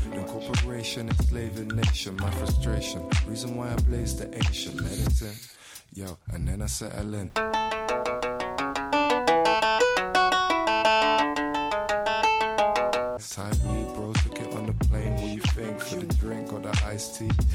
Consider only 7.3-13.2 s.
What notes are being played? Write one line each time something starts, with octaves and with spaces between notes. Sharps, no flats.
A3
A4
A3
B2
B2
B2
F#3
C#3
C#3
D4
B3
E3
A3
A3
B4
F#3
F#4
F#4
E4
A3
A3
D3
D3
D3
A4
G#3
G#3
A3
A4
A3
G#3
B2
B2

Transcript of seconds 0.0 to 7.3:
The corporation, enslaving nation. My frustration, reason why I blaze the ancient medicine. Yo, and then I settle in.